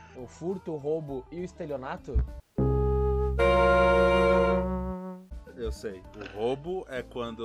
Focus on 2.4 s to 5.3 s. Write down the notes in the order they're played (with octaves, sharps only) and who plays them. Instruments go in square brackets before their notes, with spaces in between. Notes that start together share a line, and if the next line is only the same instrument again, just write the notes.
[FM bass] C2 [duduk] G#4
[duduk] F#3 [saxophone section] F4 A#4 [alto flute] C#5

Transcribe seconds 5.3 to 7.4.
Eu sei. O roubo é quando.